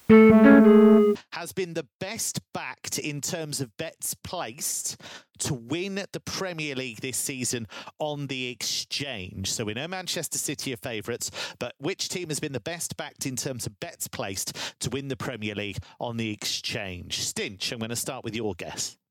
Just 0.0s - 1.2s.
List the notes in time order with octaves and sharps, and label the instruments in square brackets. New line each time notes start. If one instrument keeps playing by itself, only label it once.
[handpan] A3 [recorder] A4
[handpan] G#3 [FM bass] A3
[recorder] C#4
G#4